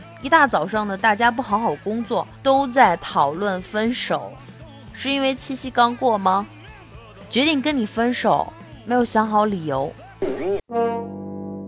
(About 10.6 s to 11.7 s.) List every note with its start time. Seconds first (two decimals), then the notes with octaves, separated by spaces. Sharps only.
10.70 G1 G2 E3 A#3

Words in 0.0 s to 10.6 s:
一大早上的，大家不好好工作，都在讨论分手，是因为七夕刚过吗？决定跟你分手，没有想好理由。